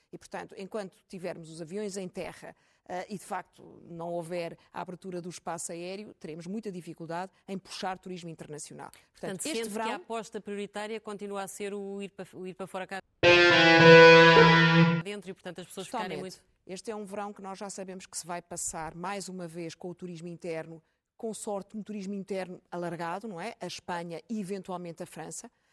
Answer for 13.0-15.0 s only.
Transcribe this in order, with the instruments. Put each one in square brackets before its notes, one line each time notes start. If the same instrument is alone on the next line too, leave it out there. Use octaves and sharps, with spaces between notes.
[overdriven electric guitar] F3 [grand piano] C5
[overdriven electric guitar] E3
[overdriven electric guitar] E3 [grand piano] B4
[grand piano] A#4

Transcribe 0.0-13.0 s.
E, portanto, enquanto tivermos os aviões em terra uh, e, de facto, não houver a abertura do espaço aéreo, teremos muita dificuldade em puxar turismo internacional. Portanto, portanto este verão... que a aposta prioritária continua a ser o ir, para, o ir para fora cá